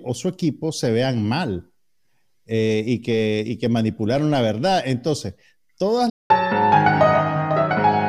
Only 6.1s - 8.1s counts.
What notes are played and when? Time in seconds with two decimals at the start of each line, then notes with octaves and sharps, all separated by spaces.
6.30 F#3 A5
6.52 G#2
6.72 D#3 G#5
6.86 F#5
6.93 F#2
7.01 D#5
7.15 D#3 D#5
7.36 D#3
7.51 D#5
7.56 F#3 E5
7.71 F#5
7.77 G#2
7.84 G#5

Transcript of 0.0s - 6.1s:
o su equipo se vean mal eh, y, que, y que manipularon la verdad. Entonces, toda